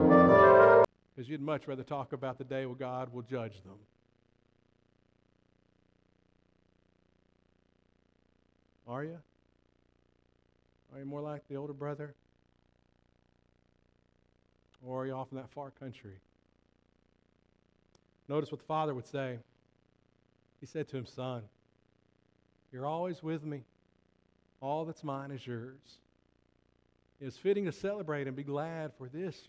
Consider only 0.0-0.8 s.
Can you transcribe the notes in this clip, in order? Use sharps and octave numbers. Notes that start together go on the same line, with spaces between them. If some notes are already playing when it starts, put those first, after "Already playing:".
Already playing: F2 D#3
D5
A2 G3 D5
C5
A#4